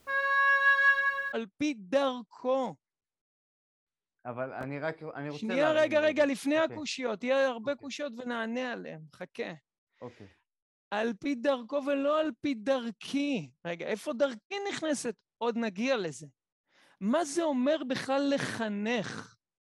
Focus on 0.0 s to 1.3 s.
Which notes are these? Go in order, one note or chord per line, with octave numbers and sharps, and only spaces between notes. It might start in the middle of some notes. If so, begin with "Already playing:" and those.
C#5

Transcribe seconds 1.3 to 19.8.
על פי דרכו. אבל אני רק, אני רוצה... שנייה, רגע, רגע, לפני okay. אוקיי. הקושיות, יהיה הרבה okay. אוקיי. קושיות ונענה עליהן, חכה. אוקיי. Okay. על פי דרכו ולא על פי דרכי. רגע, איפה דרכי נכנסת? עוד נגיע לזה. מה זה אומר בכלל לחנך?